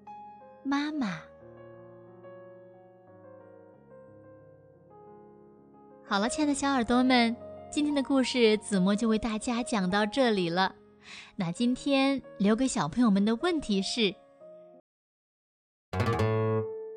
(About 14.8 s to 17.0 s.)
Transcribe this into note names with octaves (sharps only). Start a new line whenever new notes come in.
F#2
B2
A#2
E2
A2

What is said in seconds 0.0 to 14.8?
妈妈，好了，亲爱的小耳朵们，今天的故事子墨就为大家讲到这里了。那今天留给小朋友们的问题是：